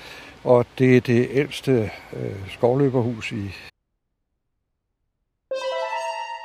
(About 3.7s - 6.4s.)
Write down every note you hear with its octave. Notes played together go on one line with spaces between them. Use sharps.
C5
B5
E5
A5
A#5